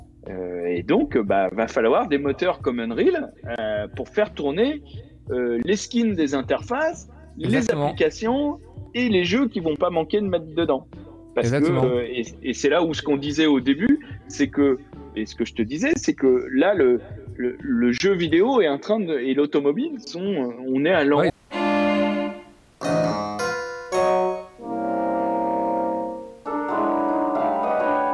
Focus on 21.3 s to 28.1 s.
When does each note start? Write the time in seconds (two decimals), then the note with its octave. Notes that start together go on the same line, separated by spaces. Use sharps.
21.52 G#3 D4 F4
22.82 A1 D2 D#5
23.04 G#2
23.39 F4 B4
23.92 F#3 C#5 D#5
24.60 C2 A#3 C#4 A#4 C5
26.46 D4 A4 A#4
26.68 F#3 G#3 E4
27.08 D#4
27.35 G3 A3 E5 F5
27.63 G4 B4 D#5 F#5
27.79 D4 F#4 G4 C#5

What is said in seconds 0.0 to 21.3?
Euh, et donc, bah, va falloir des moteurs comme Unreal euh, pour faire tourner euh, les skins des interfaces, Exactement. les applications et les jeux qui vont pas manquer de mettre dedans. Parce Exactement. que, et, et c'est là où ce qu'on disait au début, c'est que et ce que je te disais, c'est que là, le, le, le, jeu vidéo est en train de, et l'automobile sont, on est à ouais,